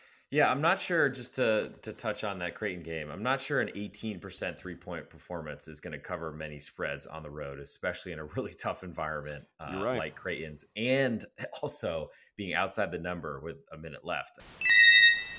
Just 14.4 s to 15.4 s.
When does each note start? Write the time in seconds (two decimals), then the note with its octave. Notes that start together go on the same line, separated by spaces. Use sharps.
14.61 E7
14.65 B6
14.69 A#6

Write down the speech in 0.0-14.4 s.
Yeah, I'm not sure. Just to to touch on that Creighton game, I'm not sure an 18% three point performance is going to cover many spreads on the road, especially in a really tough environment uh, right. like Creighton's, and also being outside the number with a minute left.